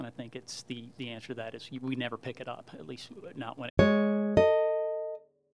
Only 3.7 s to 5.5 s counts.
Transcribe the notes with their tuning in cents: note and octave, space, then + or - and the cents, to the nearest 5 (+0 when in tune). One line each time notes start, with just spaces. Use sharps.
G#3 +0 C#5 +0
A4 +30 D#5 +0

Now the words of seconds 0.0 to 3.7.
And I think it's the, the answer to that is we never pick it up, at least not when